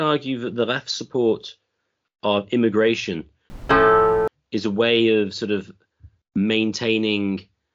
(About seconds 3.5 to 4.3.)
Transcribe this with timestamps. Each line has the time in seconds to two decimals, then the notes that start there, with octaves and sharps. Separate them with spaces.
3.69 A2 F3 A3 C#4 A4